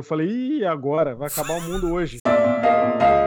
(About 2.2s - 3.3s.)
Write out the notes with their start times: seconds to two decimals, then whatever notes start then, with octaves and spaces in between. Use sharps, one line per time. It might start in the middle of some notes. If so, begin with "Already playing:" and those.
2.25 A#2 D5 E5
2.45 A#2
2.63 A#3 D#5 F5
2.82 A#2
3.00 C#2 D#5 F5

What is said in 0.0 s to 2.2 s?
Eu falei, ih, agora? Vai acabar o mundo hoje.